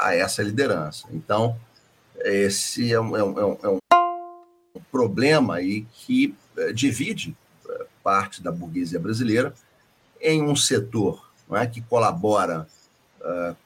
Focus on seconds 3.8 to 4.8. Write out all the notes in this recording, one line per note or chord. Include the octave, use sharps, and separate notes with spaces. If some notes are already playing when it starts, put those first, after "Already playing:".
F4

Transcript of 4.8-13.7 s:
é problema aí que eh, divide eh, parte da burguesia brasileira em um setor não é, que colabora uh,